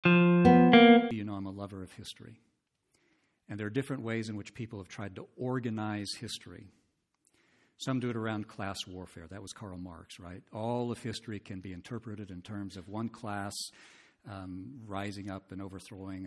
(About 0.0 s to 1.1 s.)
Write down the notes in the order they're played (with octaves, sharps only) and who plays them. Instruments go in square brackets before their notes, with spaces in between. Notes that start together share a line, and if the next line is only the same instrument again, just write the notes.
[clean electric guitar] F3
[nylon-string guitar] B3
[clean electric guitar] A#3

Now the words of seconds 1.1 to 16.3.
you know I'm a lover of history. And there are different ways in which people have tried to organize history. Some do it around class warfare. That was Karl Marx, right? All of history can be interpreted in terms of one class um, rising up and overthrowing